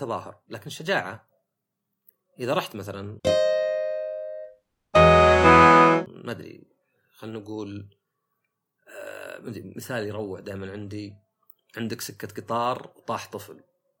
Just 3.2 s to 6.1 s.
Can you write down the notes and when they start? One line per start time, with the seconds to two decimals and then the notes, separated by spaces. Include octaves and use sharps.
3.25 C5 D#5
4.95 E2 F#3 G#3 D#5
5.44 E3 B3